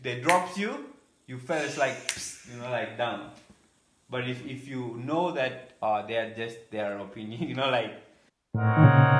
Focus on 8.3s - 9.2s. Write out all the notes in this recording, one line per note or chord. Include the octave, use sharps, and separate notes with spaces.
A2 C4 D#4 A#4 C#5 F#5
D#3
A#2 C#3